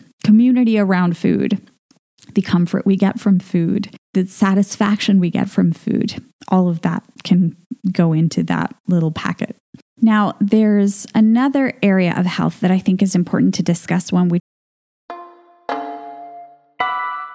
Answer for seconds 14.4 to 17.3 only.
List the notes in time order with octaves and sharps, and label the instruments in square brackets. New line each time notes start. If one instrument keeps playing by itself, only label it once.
[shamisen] F4
[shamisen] D3 C#4 [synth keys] F5
[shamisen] F#5 [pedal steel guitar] B5 [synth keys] D6 E6 F#6